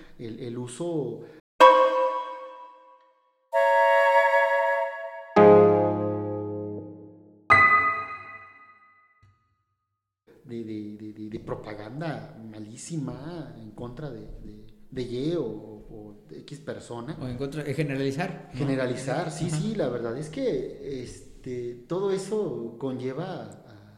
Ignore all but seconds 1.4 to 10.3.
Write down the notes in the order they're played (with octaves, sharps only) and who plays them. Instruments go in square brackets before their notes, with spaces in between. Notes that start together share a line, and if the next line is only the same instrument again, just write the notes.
[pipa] C5 B5 C#6
[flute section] C#5 E5 A#5
[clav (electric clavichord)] G#2 F3 G#3 G#4
[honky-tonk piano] D#6 B6